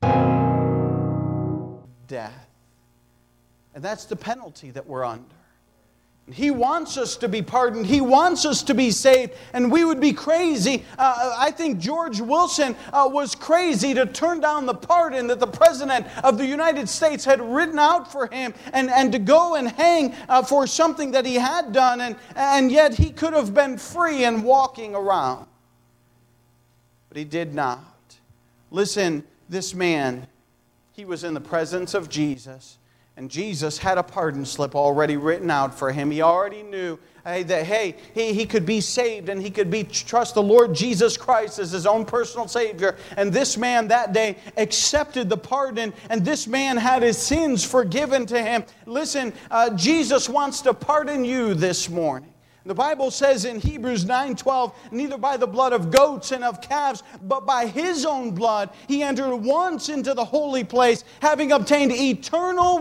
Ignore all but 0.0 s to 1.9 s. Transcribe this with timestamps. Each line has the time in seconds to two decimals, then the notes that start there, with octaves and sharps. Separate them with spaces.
0.02 F#2 B2 D#3 A#3 C4 G#5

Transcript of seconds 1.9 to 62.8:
death. And that's the penalty that we're under. He wants us to be pardoned. He wants us to be saved. And we would be crazy. Uh, I think George Wilson uh, was crazy to turn down the pardon that the President of the United States had written out for him and, and to go and hang uh, for something that he had done. And, and yet he could have been free and walking around. But he did not. Listen, this man, he was in the presence of Jesus. And Jesus had a pardon slip already written out for him. He already knew hey, that, hey, he, he could be saved and he could be trust the Lord Jesus Christ as his own personal Savior. And this man that day accepted the pardon, and this man had his sins forgiven to him. Listen, uh, Jesus wants to pardon you this morning. The Bible says in Hebrews 9:12, neither by the blood of goats and of calves, but by his own blood he entered once into the holy place, having obtained eternal